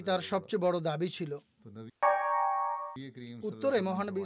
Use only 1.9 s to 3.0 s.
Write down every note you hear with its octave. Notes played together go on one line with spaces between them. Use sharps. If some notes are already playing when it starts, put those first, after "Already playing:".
D5 G5 G#5 A#5 C#6 D6